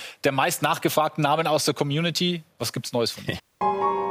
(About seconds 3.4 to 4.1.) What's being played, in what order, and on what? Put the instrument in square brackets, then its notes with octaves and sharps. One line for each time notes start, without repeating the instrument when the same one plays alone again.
[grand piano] G3 G#5 C6
A#5 C#6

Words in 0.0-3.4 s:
der meist nachgefragten Namen aus der Community. Was gibt's Neues von ihm?